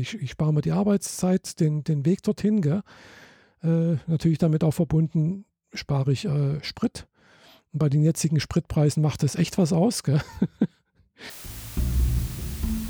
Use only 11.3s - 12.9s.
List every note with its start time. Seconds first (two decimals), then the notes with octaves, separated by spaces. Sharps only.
11.44 A1
11.77 B1
11.99 A1
12.16 D3
12.39 D2
12.63 A3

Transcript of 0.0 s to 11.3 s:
Ich, ich spare mir die Arbeitszeit, den, den Weg dorthin. Gell? Äh, natürlich damit auch verbunden spare ich äh, Sprit. Und bei den jetzigen Spritpreisen macht das echt was aus. Gell?